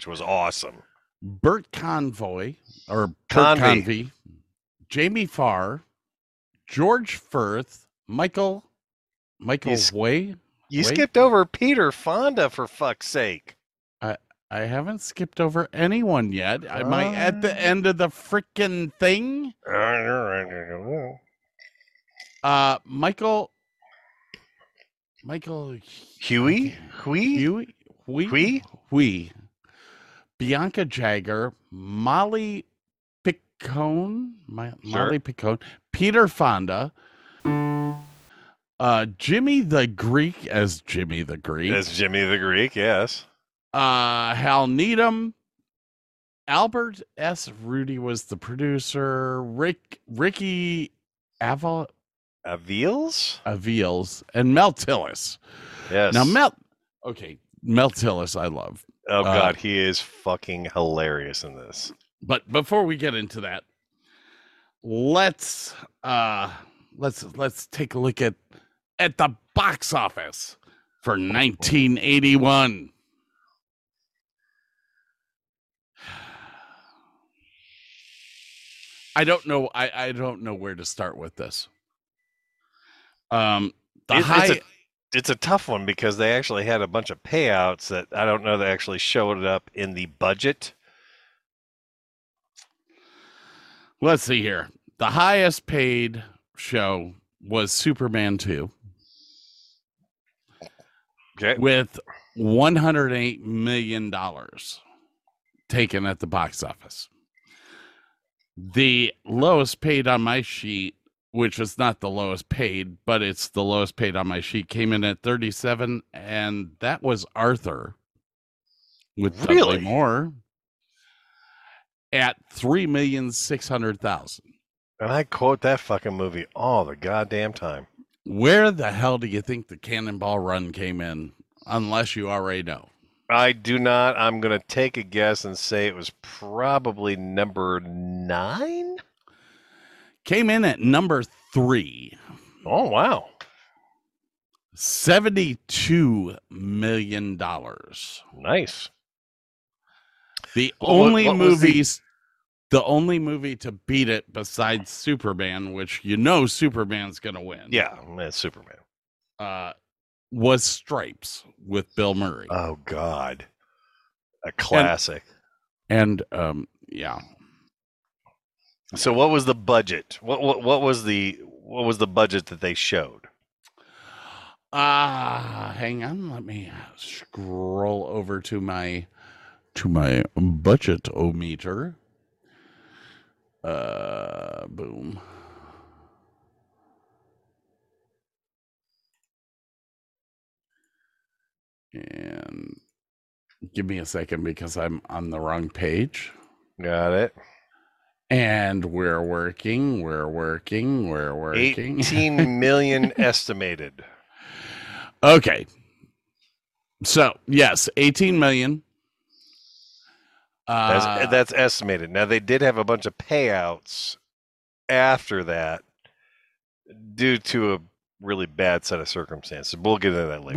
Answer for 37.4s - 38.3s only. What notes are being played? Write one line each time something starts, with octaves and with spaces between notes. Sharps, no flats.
D3